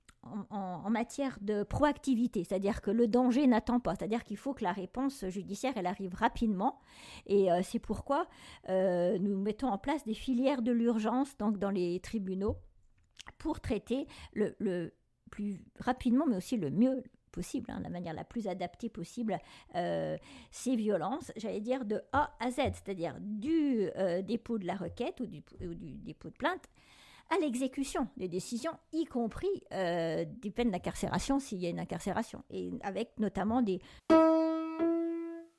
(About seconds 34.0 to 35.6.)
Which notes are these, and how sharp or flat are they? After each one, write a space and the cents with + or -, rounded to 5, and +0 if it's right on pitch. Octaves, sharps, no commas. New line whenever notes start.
E4 -45
E4 +20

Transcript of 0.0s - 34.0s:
en, matière de proactivité, c'est-à-dire que le danger n'attend pas, c'est-à-dire qu'il faut que la réponse judiciaire elle arrive rapidement, et euh, c'est pourquoi euh, nous mettons en place des filières de l'urgence donc dans les tribunaux pour traiter le, plus rapidement, mais aussi le mieux possible, hein, la manière la plus adaptée possible, euh, ces violences, j'allais dire de A à Z, c'est-à-dire du dépôt de la requête ou du dépôt de plainte à l'exécution des décisions, y compris euh, des peines d'incarcération s'il y a une incarcération, et avec notamment des,